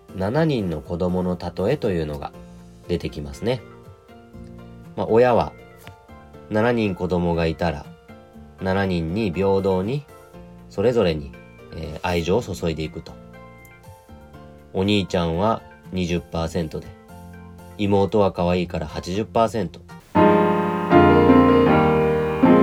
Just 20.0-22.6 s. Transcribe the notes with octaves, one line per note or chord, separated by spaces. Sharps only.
G2 F3 G#3 D#4
F2 D3 G#3 F4
A#3
C4
A#3
D#2 D#3 G3 A#3
A#2 F3 G#3 C4